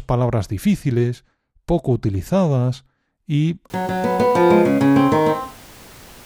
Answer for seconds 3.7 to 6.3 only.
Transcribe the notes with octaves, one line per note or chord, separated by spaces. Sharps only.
F#3
F#3
B3
B3
F3
G#3
C#3
C#3
C4
D#3
C4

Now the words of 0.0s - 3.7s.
palabras difíciles, poco utilizadas y